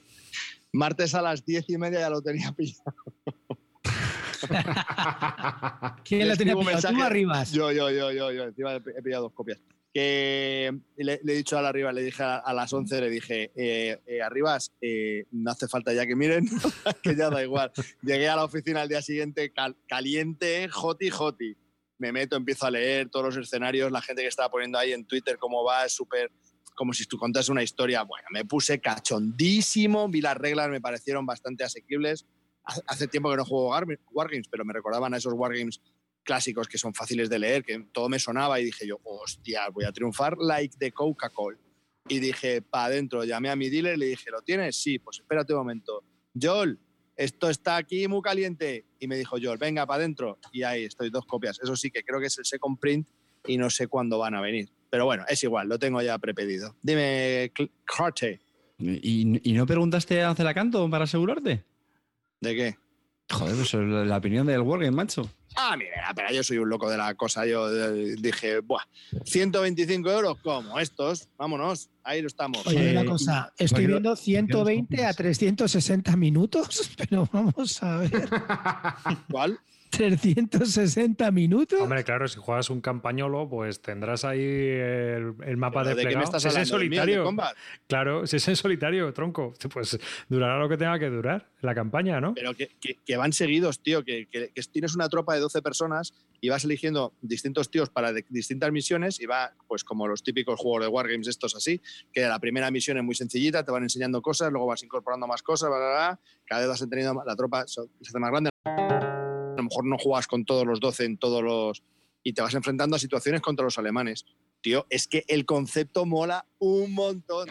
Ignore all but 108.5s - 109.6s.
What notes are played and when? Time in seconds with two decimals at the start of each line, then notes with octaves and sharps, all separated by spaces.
108.66 D#3
108.78 G3
108.89 C#3
109.01 C#3